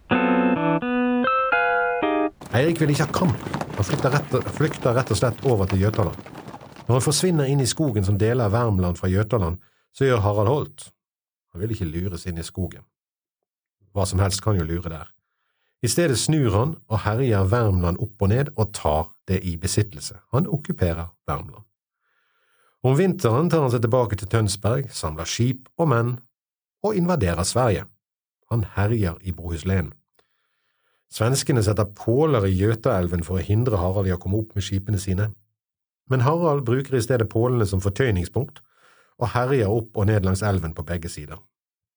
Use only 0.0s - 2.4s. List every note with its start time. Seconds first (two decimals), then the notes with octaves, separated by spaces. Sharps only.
0.11 F#3 B3 C4 F4 A4
0.56 E3 D4
0.82 B3
1.24 C5 E6
1.52 B4 F5 G#5 F6
2.02 D#4 G4 G#4 D#5 F5